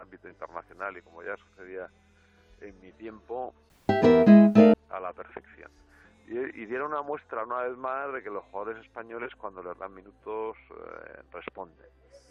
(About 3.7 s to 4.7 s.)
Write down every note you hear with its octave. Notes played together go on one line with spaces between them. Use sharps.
G4 E5
E2 B3 G4 A#4 C#5 E5
G#3 E4 D#5
A3 D#4 A#4 C#5 D5 F5